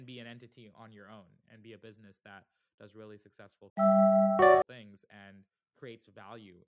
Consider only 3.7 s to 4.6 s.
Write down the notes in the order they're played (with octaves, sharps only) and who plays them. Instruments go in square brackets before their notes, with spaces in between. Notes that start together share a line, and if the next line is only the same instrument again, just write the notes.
[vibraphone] G3 G5 E6 [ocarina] E5
[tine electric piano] F#4 D5 [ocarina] C#5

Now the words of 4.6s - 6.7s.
things and creates value